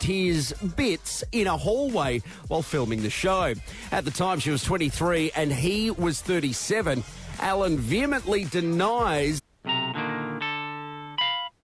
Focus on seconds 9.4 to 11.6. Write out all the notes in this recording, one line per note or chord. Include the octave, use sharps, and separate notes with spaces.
B1 C3 A#5
A#2 D3 D#3 A#3
D3 A4
F5 B5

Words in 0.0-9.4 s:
his bits in a hallway while filming the show. At the time, she was 23 and he was 37. Allen vehemently denies